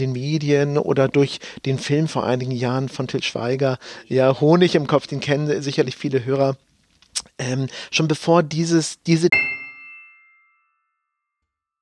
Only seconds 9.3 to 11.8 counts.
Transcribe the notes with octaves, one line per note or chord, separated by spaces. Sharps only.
C7 E7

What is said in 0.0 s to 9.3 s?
den Medien oder durch den Film vor einigen Jahren von Till Schweiger, ja, Honig im Kopf, den kennen sicherlich viele Hörer, ähm, schon bevor dieses, diese